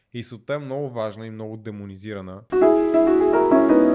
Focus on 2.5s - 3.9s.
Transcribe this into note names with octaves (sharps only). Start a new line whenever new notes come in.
F#4
E4 G#4
E4
F#4
G#4
F#4 A#4
C#4 E4
B3 D#4